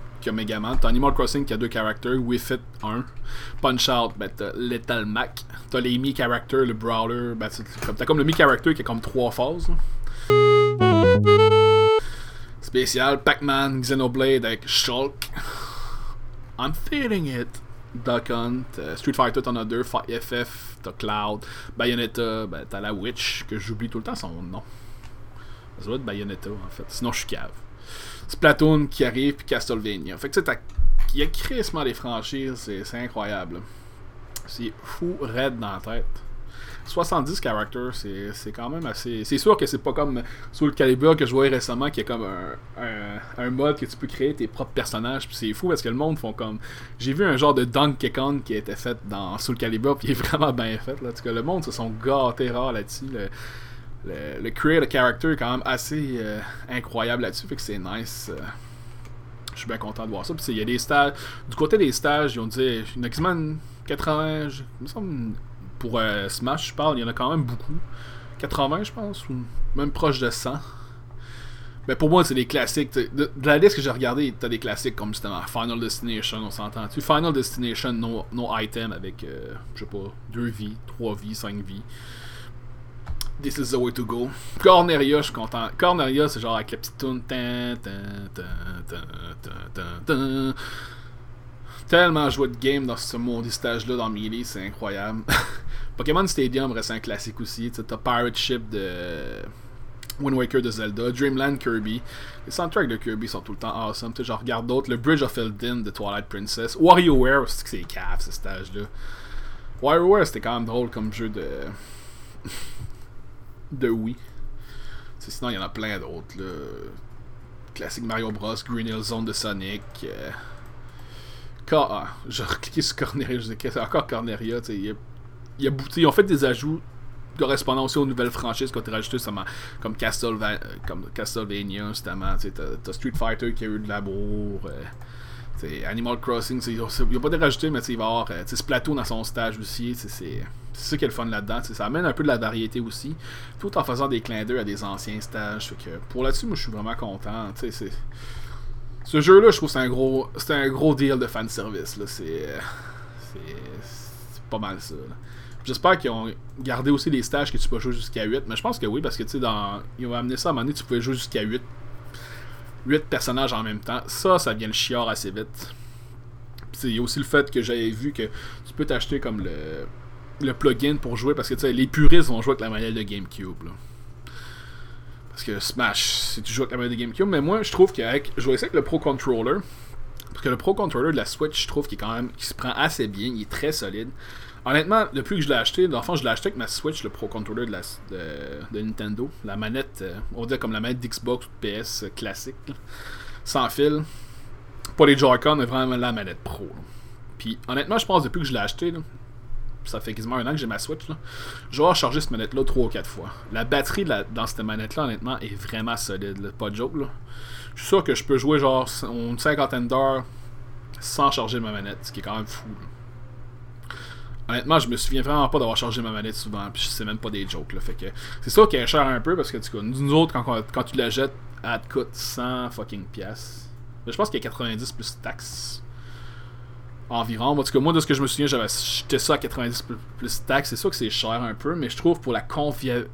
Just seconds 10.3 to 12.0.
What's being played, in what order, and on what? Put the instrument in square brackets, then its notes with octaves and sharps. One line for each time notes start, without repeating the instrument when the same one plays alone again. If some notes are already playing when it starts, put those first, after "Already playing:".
Already playing: [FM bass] B2 [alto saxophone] G#4
[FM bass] A2 [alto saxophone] F#4
[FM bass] G#2 [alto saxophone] E4
[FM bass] F#2 [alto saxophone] B4
[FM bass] G#2
[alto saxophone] G#4
A4
A4